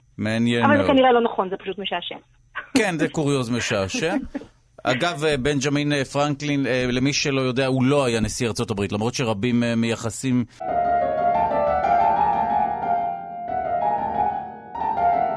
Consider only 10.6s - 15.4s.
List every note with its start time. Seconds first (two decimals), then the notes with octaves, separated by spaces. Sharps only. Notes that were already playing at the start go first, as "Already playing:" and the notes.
Already playing: E5 F#5 G5
10.68 D#5 F5
10.84 D#5 F5
11.01 C#5 D#5
11.17 D#5 F5
11.34 G5 A5
11.51 D5 E5
11.67 E5 F#5
11.83 F5 G5
12.00 G5 A5
12.16 G#5 A#5
12.33 G5 A5
12.50 F#5 G#5
12.82 F5 G5
13.48 E5 F#5
13.64 D#5 F5
13.81 G#5 A#5
13.98 G5 A5
14.10 G5
14.14 F#5 G#5
14.75 A#5
14.80 G5 A5
14.97 F5 G5
15.13 E5 F#5